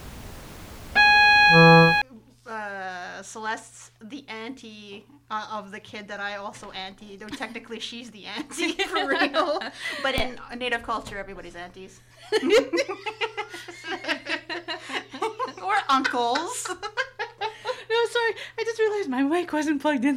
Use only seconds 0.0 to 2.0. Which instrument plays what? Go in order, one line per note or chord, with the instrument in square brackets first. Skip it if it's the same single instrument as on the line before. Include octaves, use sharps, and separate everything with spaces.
[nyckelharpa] G#5
[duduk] E3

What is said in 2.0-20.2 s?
uh, Celeste's the auntie uh, of the kid that I also auntie, though technically she's the auntie for real. But in native culture, everybody's aunties. or uncles. No, sorry. I just realized my mic wasn't plugged in.